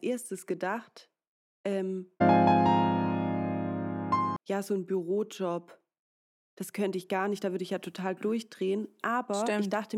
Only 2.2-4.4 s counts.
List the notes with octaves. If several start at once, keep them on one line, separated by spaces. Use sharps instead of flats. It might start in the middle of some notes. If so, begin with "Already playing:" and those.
Already playing: G#2 F3 G#3 C4 D5 F5
G#5
G#5
A#5
C6